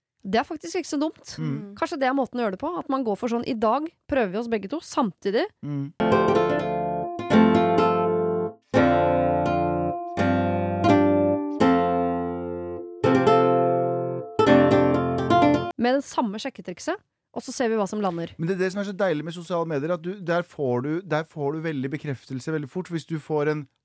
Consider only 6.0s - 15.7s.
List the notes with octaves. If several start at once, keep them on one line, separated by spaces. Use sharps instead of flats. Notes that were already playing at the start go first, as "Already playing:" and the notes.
Already playing: D2 F3 A3 C4
G4 C5
G4
F4 A4
D4
F4
F4
G2 F3 A3 C4 D4
F4
F4 A4
F2 D3 F3 C4
F4
G2 F3 C4
F4
D4 G4
F2 F3 C4 F4 A4
C3 F3 C4 A4
G4
F4 A4
A4
F2 C3 A3 D4 G4
D4 G4
F4
G4
F4
D4
F4